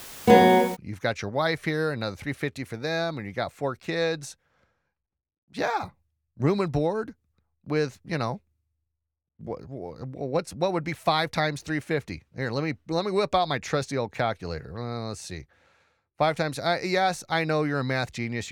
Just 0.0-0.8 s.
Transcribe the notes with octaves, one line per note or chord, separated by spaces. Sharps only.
F#3 B3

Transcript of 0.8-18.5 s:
You've got your wife here, another 350 for them, and you got four kids. Yeah, room and board with you know what, what's what would be five times 350 here let me let me whip out my trusty old calculator uh, let's see five times I, yes i know you're a math genius.